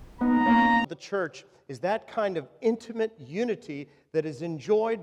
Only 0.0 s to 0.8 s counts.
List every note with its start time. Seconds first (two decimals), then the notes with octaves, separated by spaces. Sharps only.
0.21 B3 D#4 A#5
0.40 B3
0.45 A#3 C#4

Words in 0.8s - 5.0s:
the church is that kind of intimate unity that is enjoyed